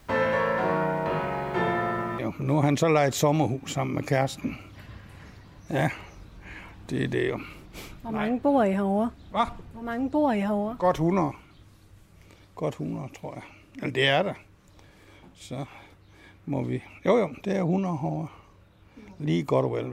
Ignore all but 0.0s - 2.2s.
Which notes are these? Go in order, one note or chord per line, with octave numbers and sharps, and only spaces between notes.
A1 A2 A3 A4 C5
A#4 C#5
F#2 D#3 F#3 F#4 A#4
C#2 C#3 F#3
A#1 A2 F3 F4 A4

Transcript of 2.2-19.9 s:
er jo. Nu har han så lejet sommerhus sammen med kæresten. Ja, det er det jo. Hvor mange bor I herovre? Hvad? Hvor mange bor I herovre? Godt 100. Godt 100, tror jeg. Eller det er der. Så må vi... Jo, jo, det er 100 herovre. Lige godt og vel.